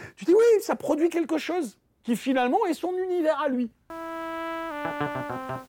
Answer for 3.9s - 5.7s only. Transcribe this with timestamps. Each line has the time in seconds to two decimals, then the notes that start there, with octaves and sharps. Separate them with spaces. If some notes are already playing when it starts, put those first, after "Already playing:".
Already playing: E4
4.71 D4
4.85 E3
5.01 D3
5.15 C3
5.30 B2 C4
5.49 C3